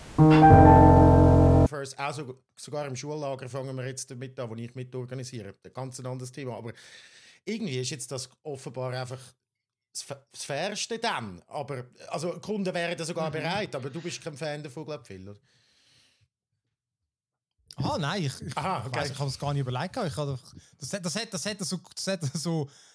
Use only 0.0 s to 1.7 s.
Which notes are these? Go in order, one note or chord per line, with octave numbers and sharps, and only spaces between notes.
D#3
G5
F1
A5